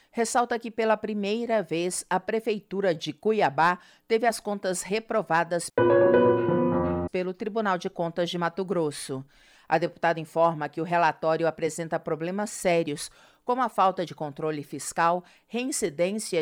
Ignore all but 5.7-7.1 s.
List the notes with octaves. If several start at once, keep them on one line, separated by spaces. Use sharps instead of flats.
A#2 B4
C#5
F#3 B3 C#5
B4
A#2
F3 B3
F2